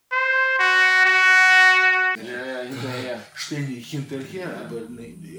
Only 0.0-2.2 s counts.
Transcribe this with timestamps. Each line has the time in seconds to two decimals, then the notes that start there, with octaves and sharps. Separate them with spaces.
0.12 C5
0.59 F#4
1.05 F#4